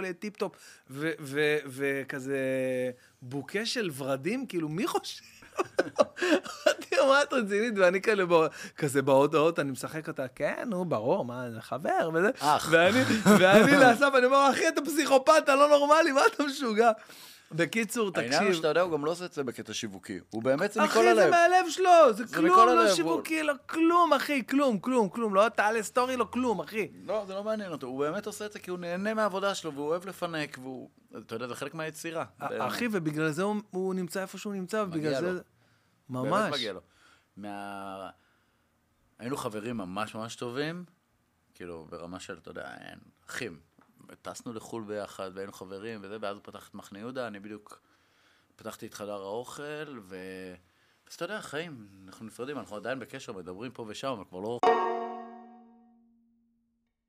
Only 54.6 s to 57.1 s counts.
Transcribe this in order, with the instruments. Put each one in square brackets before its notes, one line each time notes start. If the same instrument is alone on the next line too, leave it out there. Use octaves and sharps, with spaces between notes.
[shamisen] A#3 F#4